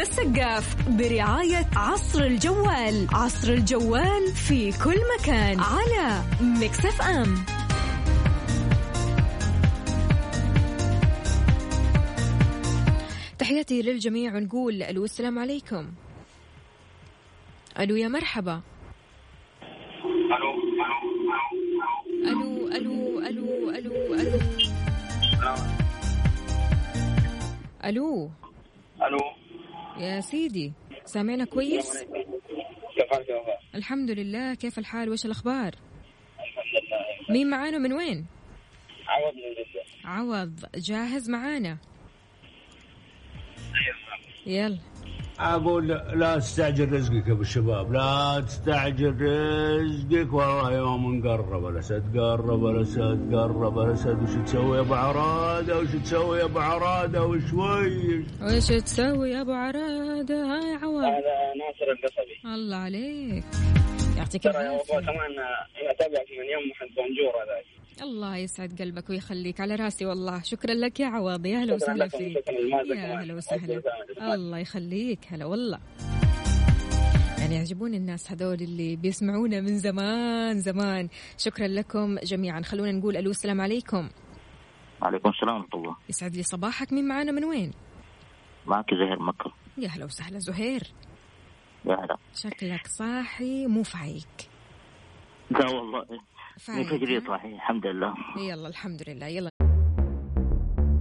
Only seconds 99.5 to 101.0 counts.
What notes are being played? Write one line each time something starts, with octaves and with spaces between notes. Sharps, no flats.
D#2
C#2
C2
E1
D2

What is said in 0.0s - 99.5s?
السقاف برعاية عصر الجوال. عصر الجوال في كل مكان على مكسف أم. تحياتي للجميع ونقول ألو السلام عليكم. ألو يا مرحبا. ألو ألو ألو ألو ألو ألو ألو يا سيدي سامعنا كويس؟ الحمد لله. كيف الحال؟ وش الأخبار؟ مين معانا؟ من وين؟ عوض من جدة. عوض. جاهز معانا. يلا. أقول لا- تستعجل رزقك يا أبو الشباب لا تستعجل رزقك والله يوم نقرب الأسد قرب الأسد قرب الأسد. وش تسوي يا أبو عراده؟ وش تسوي يا أبو عراده؟ وشوي وش تسوي يا أبو عرادة؟ هاي عوض. هذا ناصر القصبي. الله عليك. يعطيك ترى يا وفاء العافية كمان أنا اتابعك من يوم محمد بونجور هذاك الله يسعد قلبك ويخليك على راسي والله. شكرا لك يا عوض يا هلا شكراً وسهلا فيك. يا كمان. هلا وسهلا. الله يخليك. هلا والله. يعني يعجبوني الناس هذول اللي بيسمعونا من زمان زمان. شكرا لكم جميعا. خلونا نقول ألو السلام عليكم. وعليكم السلام ورحمة الله. يسعد لي صباحك. مين معانا؟ من وين؟ معك زهير مكة. يا هلا وسهلا. زهير. يا هلا. شكلك صاحي مو فايق. لا والله. من فايق فجري ها؟ صاحي الحمد لله. يلا الحمد لله. يلا